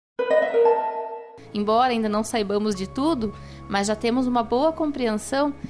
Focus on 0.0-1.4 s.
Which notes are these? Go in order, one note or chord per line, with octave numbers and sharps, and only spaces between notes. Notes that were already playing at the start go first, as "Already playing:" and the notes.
B4
D#5
E5
A#4
A5